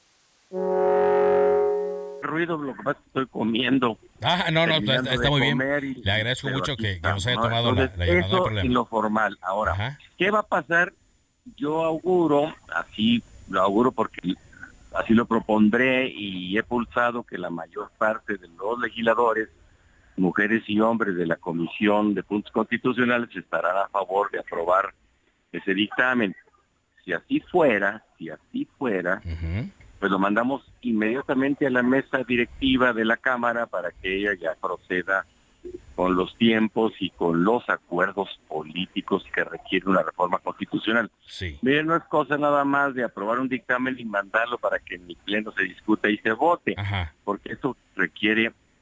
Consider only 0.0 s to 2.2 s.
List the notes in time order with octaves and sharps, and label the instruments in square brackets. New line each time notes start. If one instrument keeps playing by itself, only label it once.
[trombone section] F#3 G#4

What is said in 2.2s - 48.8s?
ruido, lo que pasa es que estoy comiendo. Ah, no, no, está, muy bien. Le agradezco mucho que, nos haya tomado la, llamada. Eso en lo formal. Ahora, ¿qué va a pasar? Yo auguro, así lo auguro porque así lo propondré y he pulsado que la mayor parte de los legisladores mujeres y hombres de la Comisión de Puntos Constitucionales estarán a favor de aprobar ese dictamen. Si así fuera, si así fuera, pues lo mandamos inmediatamente a la mesa directiva de la Cámara para que ella ya proceda con los tiempos y con los acuerdos políticos que requiere una reforma constitucional. Sí. Miren, no es cosa nada más de aprobar un dictamen y mandarlo para que en mi pleno se discuta y se vote, porque eso requiere